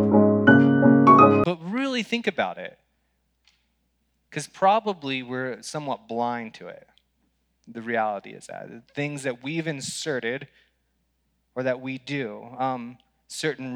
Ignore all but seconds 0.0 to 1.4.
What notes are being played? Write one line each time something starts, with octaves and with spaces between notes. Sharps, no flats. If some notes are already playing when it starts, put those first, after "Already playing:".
Already playing: G#2 G#3 C#4
G#2 G#3 C#4
C#3 A#3 C#4 F#6
C#3 A#3 C#4
C#6
G#2 G#3 C#4 D#6